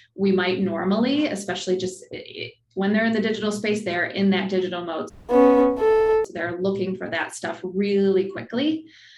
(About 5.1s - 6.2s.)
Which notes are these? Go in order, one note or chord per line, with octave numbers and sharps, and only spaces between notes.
B3 C#4
A4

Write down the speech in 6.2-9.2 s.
So they're looking for that stuff really quickly.